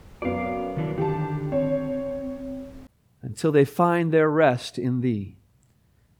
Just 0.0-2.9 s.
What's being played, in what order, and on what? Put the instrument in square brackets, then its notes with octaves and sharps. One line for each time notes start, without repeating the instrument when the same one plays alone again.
[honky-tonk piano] F#2 B3 [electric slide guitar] D5 F5
[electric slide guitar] D#3 E3 D4
[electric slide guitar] D3 D#3 [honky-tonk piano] G4 A5
[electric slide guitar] C4 [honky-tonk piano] C#5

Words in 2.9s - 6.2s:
until they find their rest in Thee.